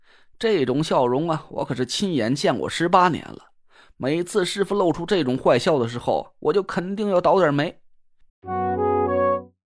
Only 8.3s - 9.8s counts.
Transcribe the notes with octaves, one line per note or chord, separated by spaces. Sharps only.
F#2 F#3 B3 F#4
G#4
C#5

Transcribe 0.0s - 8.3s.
这种笑容啊，我可是亲眼见过十八年了。每次师傅露出这种坏笑的时候，我就肯定要倒点霉。